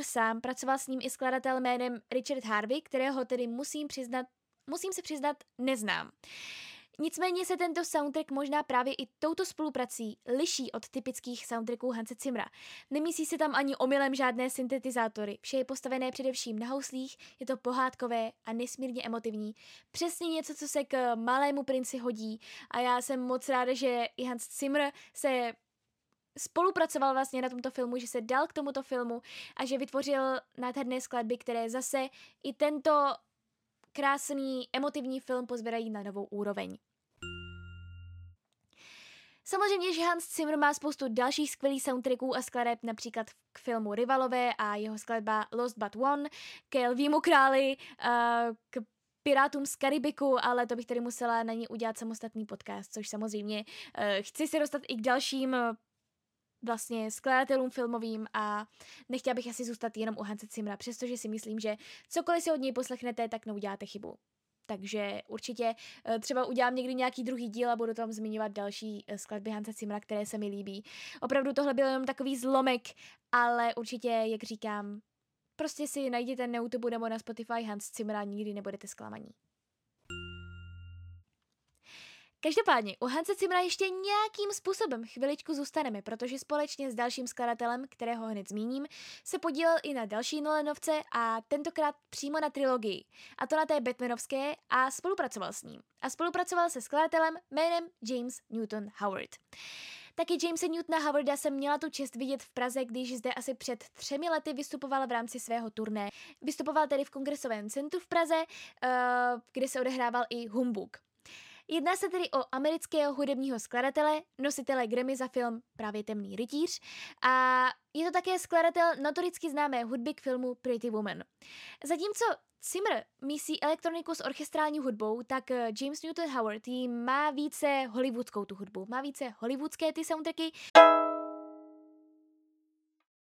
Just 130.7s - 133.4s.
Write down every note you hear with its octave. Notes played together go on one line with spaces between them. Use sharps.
D#4 G#4 B4 E5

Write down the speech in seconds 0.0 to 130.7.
sám, pracoval s ním i skladatel jménem Richard Harvey, kterého tedy musím přiznat musím se přiznat, neznám. Nicméně se tento soundtrack možná právě i touto spoluprací liší od typických soundtracků Hanse Zimra. Nemyslí se tam ani omylem žádné syntetizátory, vše je postavené především na houslích, je to pohádkové a nesmírně emotivní. Přesně něco, co se k malému princi hodí a já jsem moc ráda, že i Hans Zimmer se spolupracoval vlastně na tomto filmu, že se dal k tomuto filmu a že vytvořil nádherné skladby, které zase i tento krásný, emotivní film pozběrají na novou úroveň. Samozřejmě, že Hans Zimmer má spoustu dalších skvělých soundtracků a skladeb, například k filmu Rivalové a jeho skladba Lost But One, k Elvímu králi, k Pirátům z Karibiku, ale to bych tady musela na ní udělat samostatný podcast, což samozřejmě uh, chci se dostat i k dalším vlastně skladatelům filmovým a nechtěla bych asi zůstat jenom u Hanse Cimra, přestože si myslím, že cokoliv si od něj poslechnete, tak neuděláte chybu. Takže určitě eh, třeba udělám někdy nějaký druhý díl a budu tam zmiňovat další eh, skladby Hanse Cimra, které se mi líbí. Opravdu tohle byl jenom takový zlomek, ale určitě, jak říkám, prostě si najděte na YouTube nebo na Spotify Hans Cimra, nikdy nebudete zklamaní. Každopádně u Hanse Cimra ještě nějakým způsobem chviličku zůstaneme, protože společně s dalším skladatelem, kterého hned zmíním, se podílel i na další Nolanovce a tentokrát přímo na trilogii. A to na té Batmanovské a spolupracoval s ním. A spolupracoval se skladatelem jménem James Newton Howard. Taky Jamesa Newtona Howarda jsem měla tu čest vidět v Praze, když zde asi před třemi lety vystupoval v rámci svého turné. Vystupoval tedy v kongresovém centru v Praze, uh, kde se odehrával i Humbug. Jedná se tedy o amerického hudebního skladatele, nositele Grammy za film právě Temný rytíř a je to také skladatel notoricky známé hudby k filmu Pretty Woman. Zatímco Zimmer mísí elektroniku s orchestrální hudbou, tak eh, James Newton Howard jí má více hollywoodskou tu hudbu. Má více hollywoodské ty soundtracky,